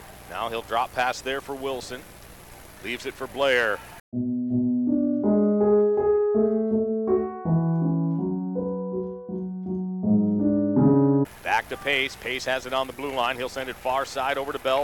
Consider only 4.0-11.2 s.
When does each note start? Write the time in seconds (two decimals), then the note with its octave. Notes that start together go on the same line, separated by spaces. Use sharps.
4.13 B2
4.50 B2
4.87 D4
5.24 G#3
5.60 G#4
5.97 G#4
6.34 A3
6.71 A3
7.07 F#4
7.45 E3
7.82 C#4
8.18 F#3
8.55 B4
8.92 F#4
9.28 F#3
9.66 F#3
10.03 G#2
10.39 D4
10.76 C#3